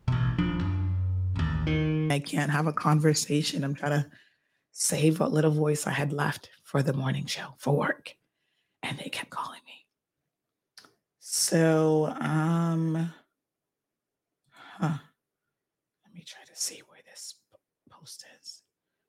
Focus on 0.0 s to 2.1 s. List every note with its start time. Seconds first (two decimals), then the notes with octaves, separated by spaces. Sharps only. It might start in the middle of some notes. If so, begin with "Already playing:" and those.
0.08 A1 B2
0.38 D#1 F3 D4
0.61 F#2
1.36 A1 D#2
1.67 D#3